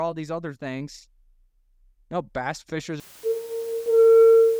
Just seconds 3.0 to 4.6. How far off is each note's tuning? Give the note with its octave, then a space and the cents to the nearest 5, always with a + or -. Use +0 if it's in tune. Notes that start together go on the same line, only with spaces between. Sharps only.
A#4 -30
A#4 -45